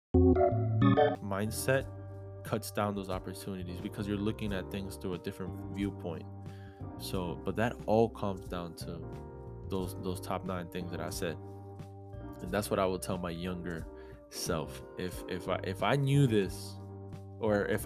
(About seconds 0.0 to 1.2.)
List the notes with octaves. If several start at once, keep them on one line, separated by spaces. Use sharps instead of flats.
F2 C4 F#4
F#4 D5 E5 F5
A2
A#2 G3 C#4 C#6 D#6 A6
A4 D5 D#5 F#5 G6 A6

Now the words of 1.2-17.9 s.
mindset cuts down those opportunities because you're looking at things through a different viewpoint. So, but that all comes down to those those top nine things that I said, and that's what I would tell my younger self. If if I if I knew this, or if